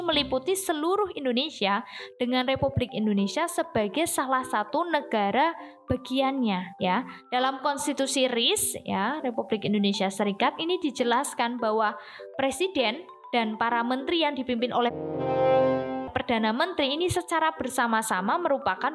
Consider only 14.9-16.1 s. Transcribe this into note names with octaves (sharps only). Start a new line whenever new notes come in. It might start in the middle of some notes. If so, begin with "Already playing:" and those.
Already playing: F2 D#3
C3 C4